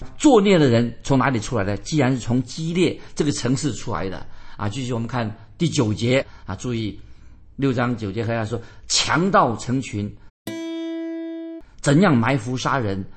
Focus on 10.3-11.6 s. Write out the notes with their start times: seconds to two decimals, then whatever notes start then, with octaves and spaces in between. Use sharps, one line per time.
10.47 E4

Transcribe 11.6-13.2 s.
怎样埋伏杀人？